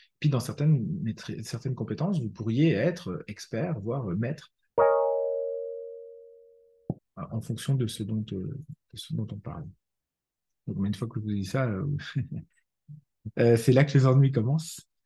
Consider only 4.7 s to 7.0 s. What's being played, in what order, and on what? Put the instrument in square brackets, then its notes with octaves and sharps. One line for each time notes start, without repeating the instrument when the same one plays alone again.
[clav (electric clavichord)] A#4 C#5 D#5 G#5